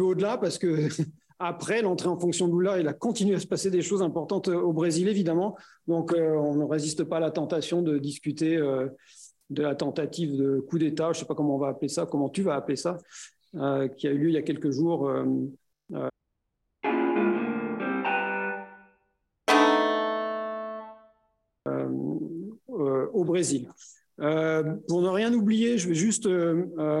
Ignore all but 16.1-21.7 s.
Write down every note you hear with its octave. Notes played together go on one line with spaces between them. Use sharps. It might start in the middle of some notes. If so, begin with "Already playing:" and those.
A#3 C#4 D4 E4 F4 G#4
G#3 A#3 E4 F4
F2 A2 D3 A#3
G3 C4
G3 B4 G5 A5 A#5
A3 B3 D4 D#4